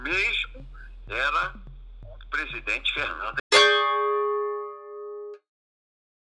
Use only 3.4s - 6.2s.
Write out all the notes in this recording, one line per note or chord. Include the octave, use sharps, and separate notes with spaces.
G#4 D5 C#6 G6